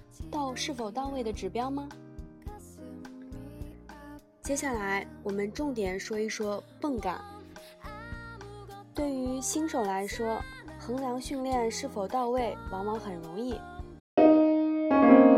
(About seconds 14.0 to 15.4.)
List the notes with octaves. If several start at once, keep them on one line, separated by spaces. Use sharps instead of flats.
D#4
C#4
A#3
C4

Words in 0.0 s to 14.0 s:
到是否到位的指标吗？接下来，我们重点说一说泵感。对于新手来说，衡量训练是否到位往往很容易。